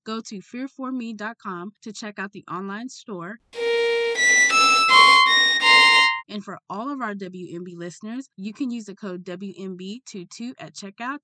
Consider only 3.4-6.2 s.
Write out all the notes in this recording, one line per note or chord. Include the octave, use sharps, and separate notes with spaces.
A#4
B6
E6
C6 C#6
A#6
A#5 C6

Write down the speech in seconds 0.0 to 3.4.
Go to fearforme.com to check out the online store.